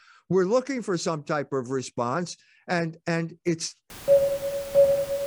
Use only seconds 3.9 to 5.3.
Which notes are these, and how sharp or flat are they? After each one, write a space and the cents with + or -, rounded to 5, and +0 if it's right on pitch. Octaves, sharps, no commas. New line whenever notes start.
C#5 +10
C#5 +10